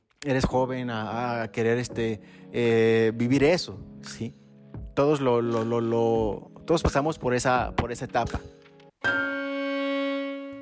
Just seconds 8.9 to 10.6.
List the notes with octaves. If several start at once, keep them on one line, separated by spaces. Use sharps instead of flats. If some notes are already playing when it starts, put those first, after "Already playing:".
C#4 F6 G6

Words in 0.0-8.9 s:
eres joven a, querer este, eh, vivir eso, ¿sí? Todos, lo, lo, todos pasamos por esa, por esa etapa,